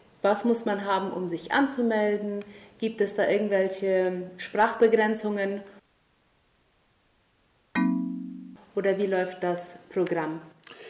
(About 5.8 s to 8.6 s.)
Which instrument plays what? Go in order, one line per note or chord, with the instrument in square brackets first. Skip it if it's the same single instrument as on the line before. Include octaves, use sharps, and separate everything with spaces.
[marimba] F#3 A#3 C4 D#4